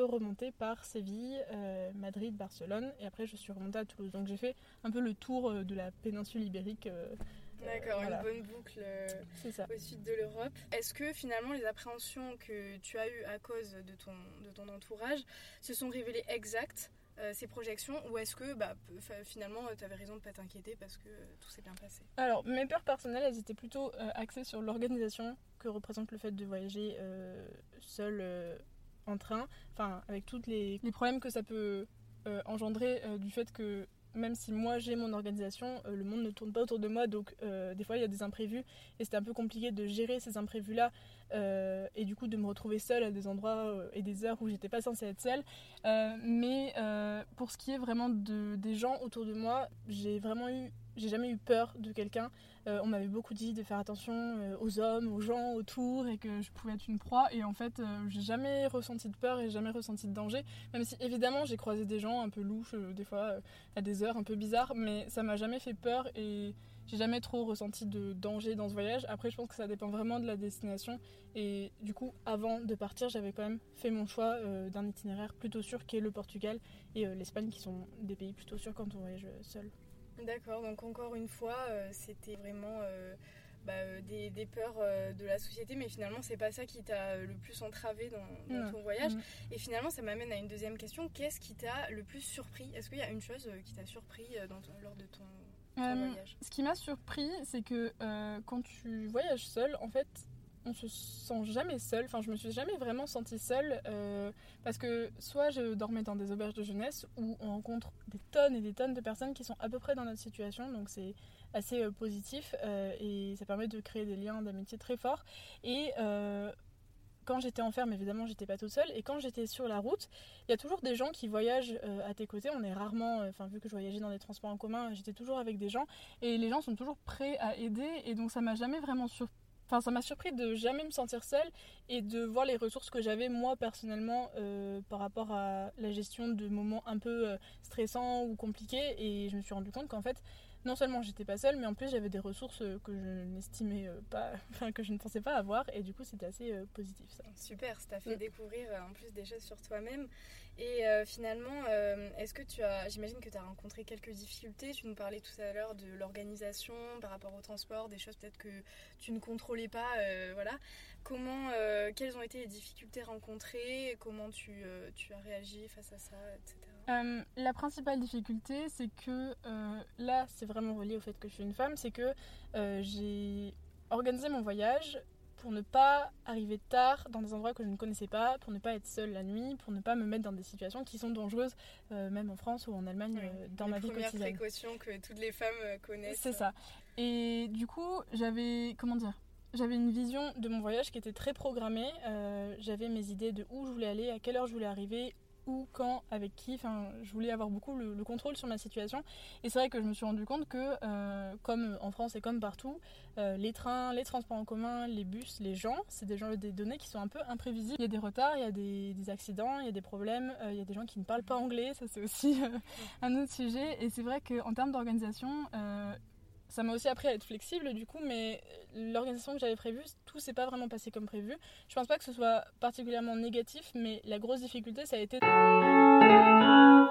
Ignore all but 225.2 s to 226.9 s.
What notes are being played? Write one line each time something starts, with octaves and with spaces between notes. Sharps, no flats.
F#3 A4
C#4 A4
A3 A4
G#4
A4
C#4 B4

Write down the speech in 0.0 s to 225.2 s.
remontée par Séville, euh, Madrid, Barcelone. Et après, je suis remontée à Toulouse. Donc, j'ai fait un peu le tour euh, de la péninsule ibérique. D'accord, une bonne boucle au sud de l'Europe. Est-ce que finalement les appréhensions que tu as eues à cause de ton, de ton entourage se sont révélées exactes euh, ces projections ou est-ce que bah, finalement tu avais raison de ne pas t'inquiéter parce que tout s'est bien passé? Alors mes peurs personnelles elles étaient plutôt euh, axées sur l'organisation que représente le fait de voyager euh, seul en train, enfin avec tous les, les, problèmes que ça peut engendrer du fait que même si moi j'ai mon organisation, le monde ne tourne pas autour de moi, donc des fois il y a des imprévus et c'était un peu compliqué de gérer ces imprévus là euh, et du coup de me retrouver seule à des endroits euh, et des heures où j'étais pas censée être seule. Euh, mais pour ce qui est vraiment de, des gens autour de moi, j'ai vraiment eu j'ai jamais eu peur de quelqu'un. on m'avait beaucoup dit de faire attention aux hommes, aux gens autour et que je pouvais être une proie. Et en fait, j'ai jamais ressenti de peur et jamais ressenti de danger. Même si évidemment j'ai croisé des gens un peu louches, des fois à des heures un peu bizarres, mais ça m'a jamais fait peur et j'ai jamais trop ressenti de danger dans ce voyage. Après, je pense que ça dépend vraiment de la destination. Et du coup, avant de partir, j'avais quand même fait mon choix euh, d'un itinéraire plutôt sûr qui est le Portugal et euh, l'Espagne, qui sont des pays plutôt sûrs quand on voyage seul. D'accord, donc encore une fois, euh, c'était vraiment bah, des, des, peurs de la société, mais finalement, c'est pas ça qui t'a le plus entravé dans, ton voyage. Mm. Et finalement, ça m'amène à une deuxième question. Qu'est-ce qui t'a le plus surpris? Est-ce qu'il y a une chose qui t'a surpris dans lors de ton, voyage Ce qui m'a surpris, c'est que quand tu voyages seul, en fait, on se sent jamais seul. Enfin, je me suis jamais vraiment sentie seule euh, parce que soit je dormais dans des auberges de jeunesse où on rencontre des tonnes et des tonnes de personnes qui sont à peu près dans notre situation, donc c'est assez euh, positif euh, et ça permet de créer des liens d'amitié très forts. Et quand j'étais en ferme, évidemment, j'étais pas toute seule. Et quand j'étais sur la route, il y a toujours des gens qui voyagent à tes côtés. On est rarement, enfin, vu que je voyageais dans des transports en commun, j'étais toujours avec des gens. Et les gens sont toujours prêts à aider. Et donc, ça m'a jamais vraiment surpris Enfin, ça m'a surpris de jamais me sentir seule et de voir les ressources que j'avais moi personnellement euh, par rapport à la gestion de moments un peu euh, stressants ou compliqués. Et je me suis rendu compte qu'en fait, non seulement j'étais pas seule, mais en plus j'avais des ressources euh, que je n'estimais euh, pas, enfin que je ne pensais pas avoir, et du coup c'était assez euh, positif ça. Super, ça t'a fait mm. découvrir en plus des choses sur toi-même. Et finalement, est-ce que tu as, j'imagine que tu as rencontré quelques difficultés, tu nous parlais tout à l'heure de l'organisation par rapport au transport, des choses peut-être que tu ne contrôlais pas, voilà. Comment, quelles ont été les difficultés rencontrées, comment tu, tu as réagi face à ça, etc. Euh, la principale difficulté, c'est que euh, là, c'est vraiment relié au fait que je suis une femme, c'est que euh, j'ai organisé mon voyage pour ne pas arriver tard dans des endroits que je ne connaissais pas, pour ne pas être seule la nuit, pour ne pas me mettre dans des situations qui sont dangereuses, même en France ou en Allemagne, dans ma vie quotidienne. Les précautions que toutes les femmes connaissent. C'est ça. Et du coup, j'avais, comment dire, j'avais une vision de mon voyage qui était très programmée. j'avais mes idées de où je voulais aller, à quelle heure je voulais arriver, quand, avec qui. Enfin, je voulais avoir beaucoup le, contrôle sur ma situation. Et c'est vrai que je me suis rendu compte que, euh, comme en France et comme partout, euh, les trains, les transports en commun, les bus, les gens, c'est des, gens, des données qui sont un peu imprévisibles. Il y a des retards, il y a des, accidents, il y a des problèmes, euh, il y a des gens qui ne parlent pas anglais. Ça, c'est aussi un autre sujet. Et c'est vrai qu'en termes d'organisation, ça m'a aussi appris à être flexible du coup, mais l'organisation que j'avais prévue, tout s'est pas vraiment passé comme prévu. Je pense pas que ce soit particulièrement négatif, mais la grosse difficulté, ça a été